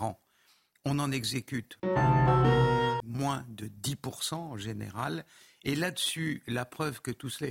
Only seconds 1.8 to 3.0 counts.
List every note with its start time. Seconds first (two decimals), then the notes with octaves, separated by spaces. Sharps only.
1.83 F#3
1.96 A1 D2 C3 D#4 A5
2.27 F#4 C5 A5 E6
2.44 B2 A#4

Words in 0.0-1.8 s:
an on en exécute